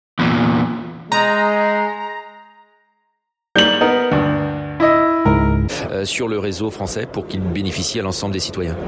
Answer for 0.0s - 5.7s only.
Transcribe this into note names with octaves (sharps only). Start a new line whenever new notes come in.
E2 A#2
G#3 D#4 A#5
G#2 G3 A#3 G6 F#7
B3 D#4 A#4
D2 G2
E4 D#5
C#2 G#2 A#4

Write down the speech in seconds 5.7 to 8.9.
euh, sur le réseau français pour qu'il bénéficie à l'ensemble des citoyens.